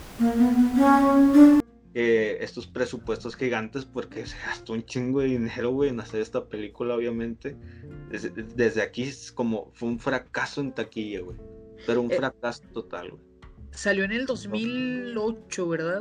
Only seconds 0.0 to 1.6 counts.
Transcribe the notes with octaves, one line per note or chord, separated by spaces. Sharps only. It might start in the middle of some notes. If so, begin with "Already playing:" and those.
A#3
B3
B3
C#4
D4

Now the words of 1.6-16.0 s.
Estos presupuestos gigantes, porque se gastó un chingo de dinero, güey, en hacer esta película, obviamente. Desde, aquí es como fue un fracaso en taquilla, güey. Pero un eh, fracaso total, güey. Salió en el 2008, ¿verdad?